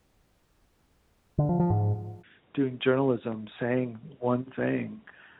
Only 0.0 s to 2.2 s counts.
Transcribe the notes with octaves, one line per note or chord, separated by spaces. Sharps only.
D3
F3
F3
G#2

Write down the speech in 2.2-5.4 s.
doing journalism saying one thing.